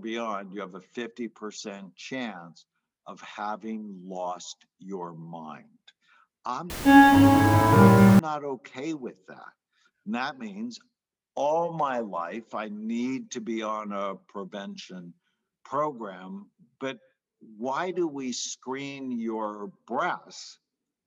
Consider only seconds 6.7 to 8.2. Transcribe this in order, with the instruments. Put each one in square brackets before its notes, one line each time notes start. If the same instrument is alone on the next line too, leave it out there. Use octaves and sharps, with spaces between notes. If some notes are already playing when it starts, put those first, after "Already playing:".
[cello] C#4
[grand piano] G#2 [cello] C#4
[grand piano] A2
A2
[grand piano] A#2 [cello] G3